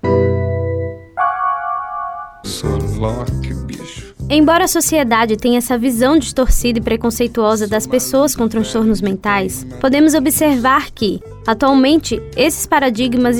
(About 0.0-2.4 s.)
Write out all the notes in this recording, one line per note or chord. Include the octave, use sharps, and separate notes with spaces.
F#2 B2 G3 E4 B4 B6
F5 F#5 G#5 C#6 D6 F#6